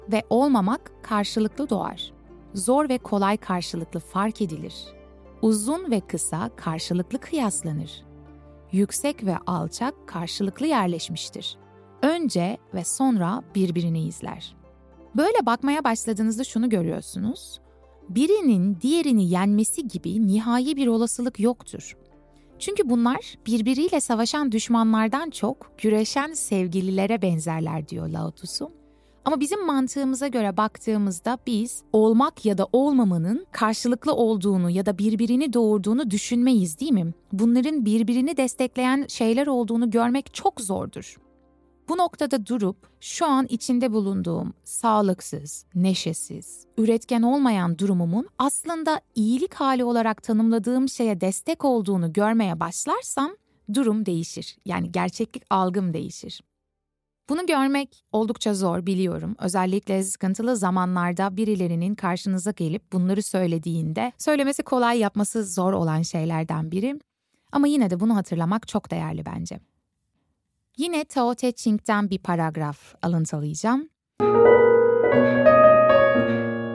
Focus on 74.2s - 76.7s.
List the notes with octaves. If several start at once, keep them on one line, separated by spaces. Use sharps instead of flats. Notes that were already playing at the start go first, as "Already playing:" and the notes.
Already playing: A#2 G#4
A#4
B4
A#4
B4
B2 C#5
C#5
D#5
D#5
C#5
A#2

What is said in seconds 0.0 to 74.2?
ve olmamak karşılıklı doğar. Zor ve kolay karşılıklı fark edilir. Uzun ve kısa karşılıklı kıyaslanır. Yüksek ve alçak karşılıklı yerleşmiştir. Önce ve sonra birbirini izler. Böyle bakmaya başladığınızda şunu görüyorsunuz. Birinin diğerini yenmesi gibi nihai bir olasılık yoktur. Çünkü bunlar birbiriyle savaşan düşmanlardan çok güreşen sevgililere benzerler diyor Lao Tzu. Ama bizim mantığımıza göre baktığımızda biz olmak ya da olmamanın karşılıklı olduğunu ya da birbirini doğurduğunu düşünmeyiz değil mi? Bunların birbirini destekleyen şeyler olduğunu görmek çok zordur. Bu noktada durup şu an içinde bulunduğum sağlıksız, neşesiz, üretken olmayan durumumun aslında iyilik hali olarak tanımladığım şeye destek olduğunu görmeye başlarsam durum değişir. Yani gerçeklik algım değişir. Bunu görmek oldukça zor biliyorum. Özellikle sıkıntılı zamanlarda birilerinin karşınıza gelip bunları söylediğinde söylemesi kolay yapması zor olan şeylerden biri. Ama yine de bunu hatırlamak çok değerli bence. Yine Tao Te Ching'den bir paragraf alıntılayacağım.